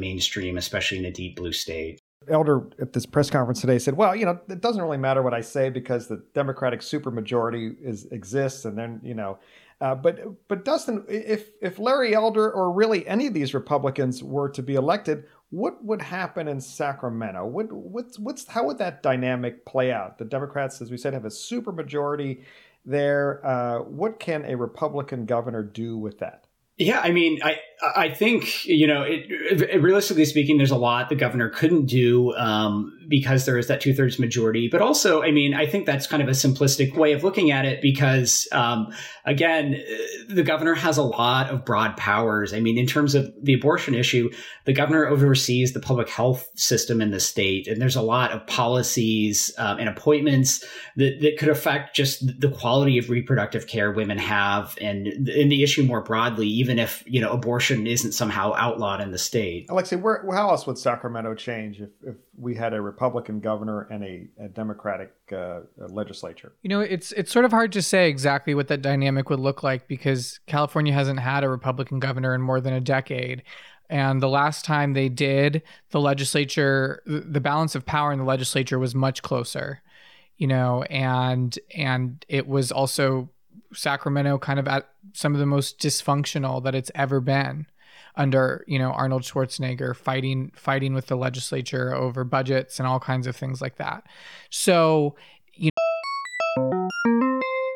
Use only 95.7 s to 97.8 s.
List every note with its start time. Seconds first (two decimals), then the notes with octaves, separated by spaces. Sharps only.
95.77 E5
96.04 C#6
96.25 B6
96.40 E5
96.57 C3
96.72 F#3
96.90 F6
97.05 A#3
97.21 C4
97.41 C5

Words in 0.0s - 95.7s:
mainstream, especially in a deep blue state. Elder at this press conference today said, "Well, you know, it doesn't really matter what I say because the Democratic supermajority is exists, and then you know." Uh, but but Dustin, if if Larry Elder or really any of these Republicans were to be elected, what would happen in Sacramento? What what's what's how would that dynamic play out? The Democrats, as we said, have a supermajority there. Uh, what can a Republican governor do with that? Yeah, I mean, I I think you know, it, it, realistically speaking, there's a lot the governor couldn't do um, because there is that two thirds majority. But also, I mean, I think that's kind of a simplistic way of looking at it because, um, again, the governor has a lot of broad powers. I mean, in terms of the abortion issue, the governor oversees the public health system in the state, and there's a lot of policies um, and appointments that, that could affect just the quality of reproductive care women have, and in the issue more broadly, even if you know abortion isn't somehow outlawed in the state. Alexei, where, how else would Sacramento change if, if we had a Republican governor and a, a Democratic uh, legislature? You know, it's it's sort of hard to say exactly what that dynamic would look like because California hasn't had a Republican governor in more than a decade. And the last time they did, the legislature, the balance of power in the legislature was much closer, you know, and and it was also Sacramento kind of at some of the most dysfunctional that it's ever been under you know Arnold Schwarzenegger fighting fighting with the legislature over budgets and all kinds of things like that. So you